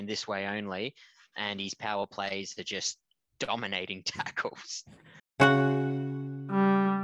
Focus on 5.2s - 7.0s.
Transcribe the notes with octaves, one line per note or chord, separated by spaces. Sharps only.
C#3 F#4 F#5
G3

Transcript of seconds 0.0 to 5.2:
and this way only, and his power plays are just dominating tackles.